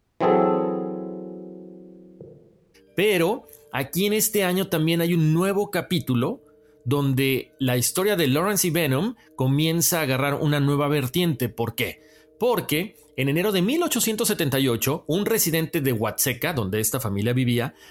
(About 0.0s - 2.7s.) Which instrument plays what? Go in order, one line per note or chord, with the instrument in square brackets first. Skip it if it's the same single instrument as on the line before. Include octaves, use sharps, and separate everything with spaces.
[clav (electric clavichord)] E3 F#3 C4 G#4 A4